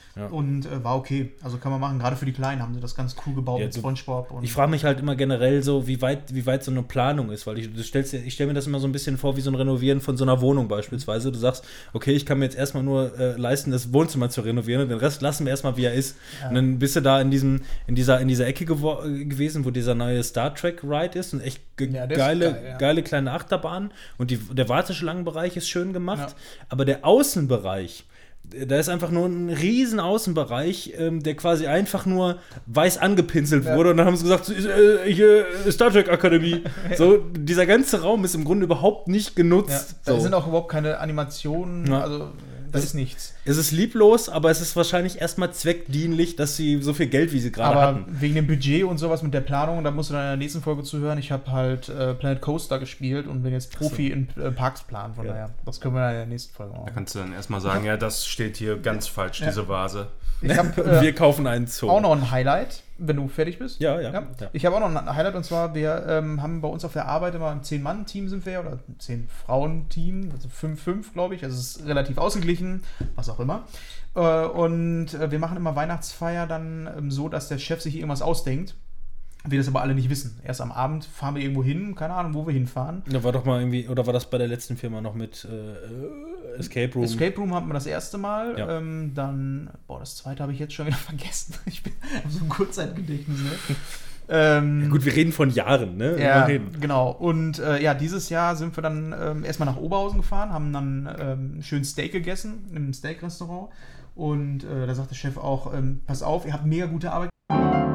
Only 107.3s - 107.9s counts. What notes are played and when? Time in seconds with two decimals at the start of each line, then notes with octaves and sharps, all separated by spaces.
107.50 D#2 D3 F#3 A3 C4 G5
107.62 F#5
107.72 F5